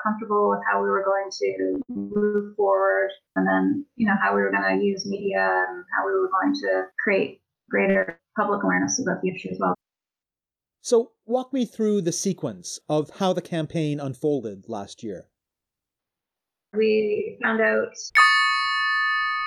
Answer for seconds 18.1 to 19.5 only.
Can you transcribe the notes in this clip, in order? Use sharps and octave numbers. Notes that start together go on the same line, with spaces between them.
C#6 D#6 A6 C#7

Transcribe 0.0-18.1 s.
comfortable with how we were going to move forward, and then you know how we were going to use media and how we were going to create greater public awareness about the issue as well. So, walk me through the sequence of how the campaign unfolded last year we found out